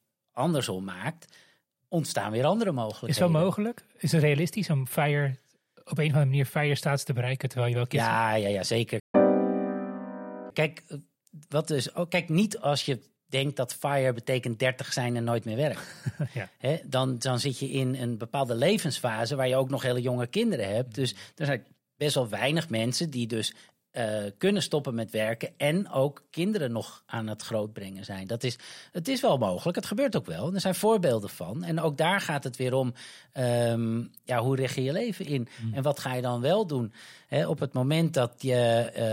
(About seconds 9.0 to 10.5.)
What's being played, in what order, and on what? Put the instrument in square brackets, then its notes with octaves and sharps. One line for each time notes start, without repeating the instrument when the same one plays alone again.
[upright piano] G3 B3 C4 D#4 G4 D5